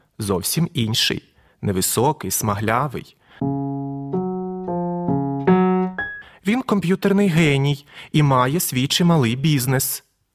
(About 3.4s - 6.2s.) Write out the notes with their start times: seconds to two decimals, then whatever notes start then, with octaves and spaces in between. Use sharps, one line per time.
3.41 C#3
4.13 F#3
4.68 F3
5.08 C#3
5.47 F#3
5.98 G#6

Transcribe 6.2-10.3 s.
Він комп'ютерний геній і має свій чималий бізнес.